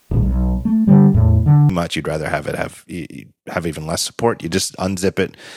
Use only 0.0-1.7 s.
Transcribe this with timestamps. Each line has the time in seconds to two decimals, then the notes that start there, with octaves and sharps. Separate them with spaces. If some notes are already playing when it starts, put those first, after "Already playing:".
0.11 D1 A1
0.22 B1
0.65 A3
0.87 D3 G3
1.14 E2 A2
1.46 D3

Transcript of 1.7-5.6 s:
much, you'd rather have it have have even less support. You just unzip it,